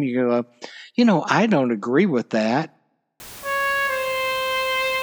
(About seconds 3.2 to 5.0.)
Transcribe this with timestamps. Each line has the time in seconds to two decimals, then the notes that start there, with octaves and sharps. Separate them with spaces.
3.45 C#5
3.89 C5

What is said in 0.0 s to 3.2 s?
You go, you know, I don't agree with that.